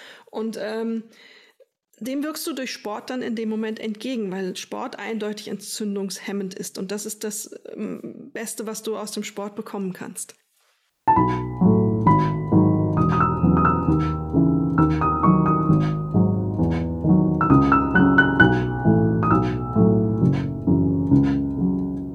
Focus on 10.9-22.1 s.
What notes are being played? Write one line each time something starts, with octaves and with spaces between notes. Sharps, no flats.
A5
B1 B5
A2 F#3
G#1 B5
G#2 D#3 F#3
E1 D#6
D#6
E6
E2 C#3 F#3
D#6
E6
D#2
C#3 E3
D#2 E6
D#6
D#3 F#3 C#6
D#6
G#1
G#2 F#3
E2
D#3 F#3
E6
C#2 D#6
E6
C#3 F#3 F#6
F#6
B1 F#6
A2 E3
D#6
B1 E6
A2 F#3
F#1
F#2 C#3 E3
C#2
C#3 F#3